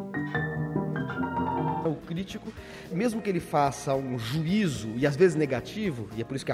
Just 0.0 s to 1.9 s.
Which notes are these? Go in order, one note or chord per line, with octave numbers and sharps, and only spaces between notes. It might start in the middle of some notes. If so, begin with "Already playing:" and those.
Already playing: G3
D3 A#6
D#2 A6
D#2
G3
C3 G6
F6
F2
A#5
F2 A#5
A5
D#3 G5
A5